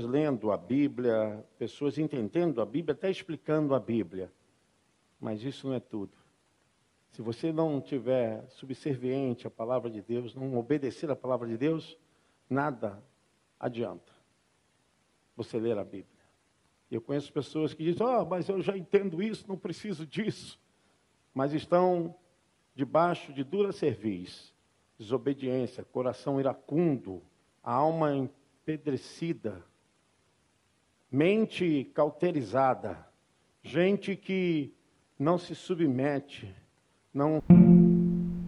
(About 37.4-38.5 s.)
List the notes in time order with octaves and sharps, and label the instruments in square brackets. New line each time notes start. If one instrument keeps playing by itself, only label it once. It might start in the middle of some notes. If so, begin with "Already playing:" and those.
[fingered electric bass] F3 A3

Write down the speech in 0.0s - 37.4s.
lendo a Bíblia, pessoas entendendo a Bíblia, até explicando a Bíblia. Mas isso não é tudo. Se você não tiver subserviente à palavra de Deus, não obedecer à palavra de Deus, nada adianta você ler a Bíblia. Eu conheço pessoas que dizem: Oh, mas eu já entendo isso, não preciso disso. Mas estão debaixo de dura cerviz, desobediência, coração iracundo, alma empedrecida, mente cauterizada, gente que não se submete, não